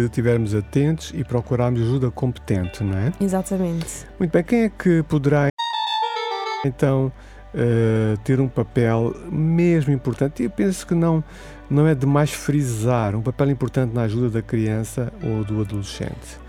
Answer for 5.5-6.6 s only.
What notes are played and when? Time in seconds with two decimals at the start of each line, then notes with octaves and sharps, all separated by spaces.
5.59 A#5
5.73 A5
5.87 A5
6.02 A#4
6.16 A4
6.31 G4
6.46 A4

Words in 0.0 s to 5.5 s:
estivermos atentos e procurarmos ajuda competente, não é? Exatamente. Muito bem, quem é que poderá